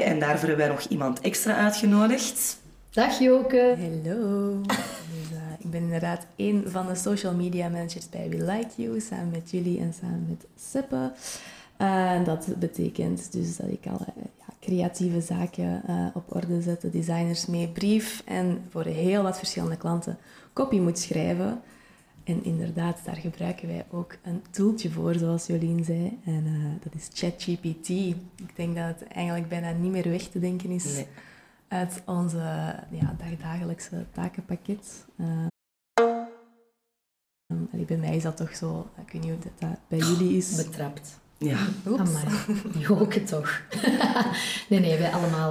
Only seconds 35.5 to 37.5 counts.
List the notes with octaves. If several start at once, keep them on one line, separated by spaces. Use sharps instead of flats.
A#3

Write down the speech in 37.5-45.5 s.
allee, bij mij is dat toch zo, ik weet niet hoe dat, dat bij jullie is. Betrapt. Ja. Oeps. Amai, Joke toch. nee, nee, wij allemaal.